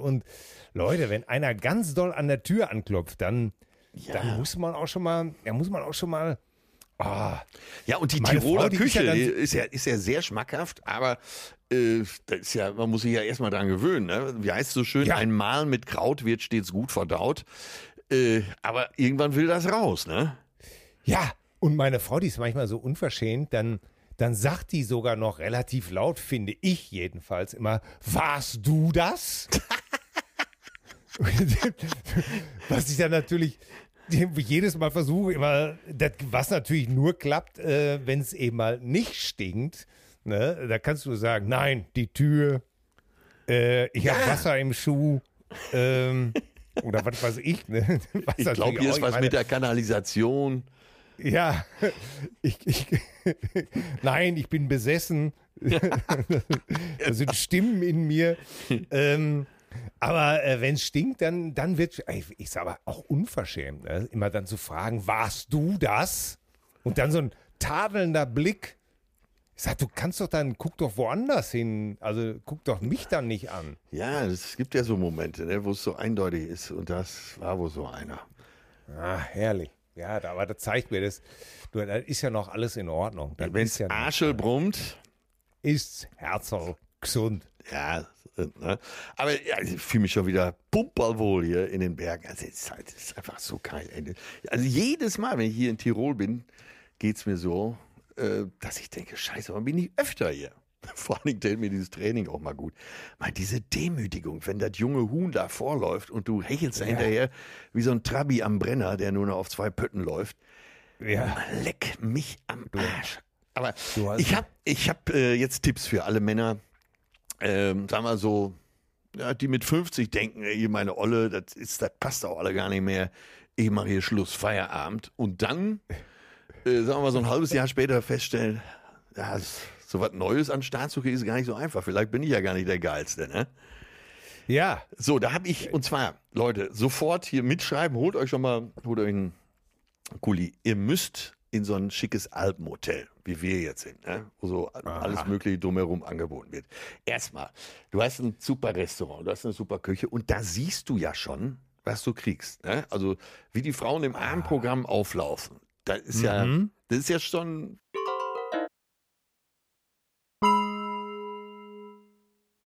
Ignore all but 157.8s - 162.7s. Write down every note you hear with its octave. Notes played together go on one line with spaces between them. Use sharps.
G4 A4 C6 C#6
C5 F#5 B5 C6 D6
C5 B5 C6
A#4 F#5
D#4 E4 C5 D5 D#5 F5
G#3 G#4 B5 E6 C7 F7